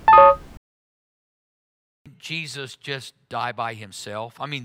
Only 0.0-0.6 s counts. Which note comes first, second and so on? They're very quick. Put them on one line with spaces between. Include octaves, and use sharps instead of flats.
A5 D#6 C#5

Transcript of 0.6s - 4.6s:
Jesus just die by himself. I mean,